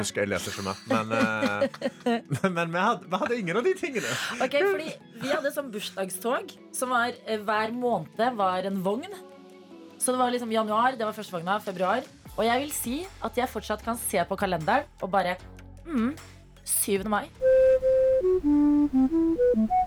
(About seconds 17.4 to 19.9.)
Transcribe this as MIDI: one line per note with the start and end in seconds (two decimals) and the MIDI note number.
17.42 17.75 72
17.83 18.22 72
18.22 18.37 66
18.43 18.85 62
18.93 19.05 60
19.11 19.36 64
19.37 19.55 71
19.55 19.65 57
19.70 19.81 78